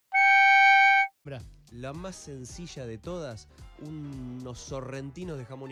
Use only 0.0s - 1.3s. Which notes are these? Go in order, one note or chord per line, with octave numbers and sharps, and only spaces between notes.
G5 C#7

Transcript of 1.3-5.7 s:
Bra? La más sencilla de todas, unos sorrentinos de jamón